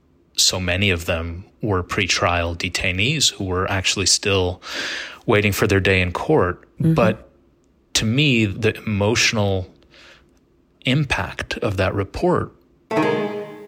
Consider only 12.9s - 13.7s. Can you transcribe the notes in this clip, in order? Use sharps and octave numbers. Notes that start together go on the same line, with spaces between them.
A3
D#3
G#3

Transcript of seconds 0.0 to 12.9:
so many of them were pretrial detainees who were actually still waiting for their day in court. Mm-hmm. But to me, the emotional impact of that report